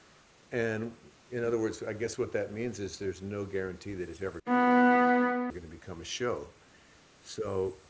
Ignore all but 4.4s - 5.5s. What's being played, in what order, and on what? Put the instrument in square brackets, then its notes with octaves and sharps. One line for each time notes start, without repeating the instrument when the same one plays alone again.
[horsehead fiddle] B3